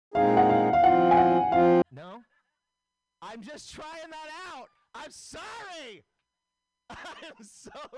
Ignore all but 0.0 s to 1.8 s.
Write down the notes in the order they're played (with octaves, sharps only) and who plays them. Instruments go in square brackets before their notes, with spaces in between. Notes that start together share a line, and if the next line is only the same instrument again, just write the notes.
[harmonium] A#2 G#3 C4 D#4 G#4 [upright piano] F5
[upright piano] F#5
F5
F5
[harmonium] F3 C4 F4 [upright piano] F#5
[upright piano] G#5
F#5
[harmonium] F3 C4 F4 [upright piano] F5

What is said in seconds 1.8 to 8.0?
No? I'm just trying that out. I'm sorry. I'm so